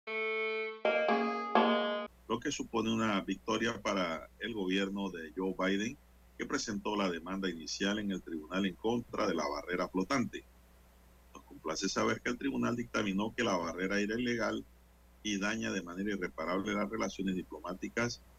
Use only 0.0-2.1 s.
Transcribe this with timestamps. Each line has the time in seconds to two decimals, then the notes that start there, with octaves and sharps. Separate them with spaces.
0.07 A3
0.85 A#3 D#5
1.08 A#3 C#4 G#4
1.55 G#3 A#3 C5 A#5